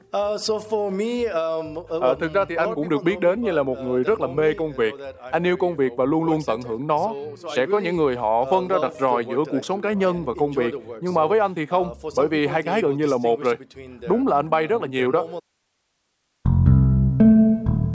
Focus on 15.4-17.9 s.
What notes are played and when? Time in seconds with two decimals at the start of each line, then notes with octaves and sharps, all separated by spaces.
16.46 F1
16.66 C2
17.20 A3
17.66 D#1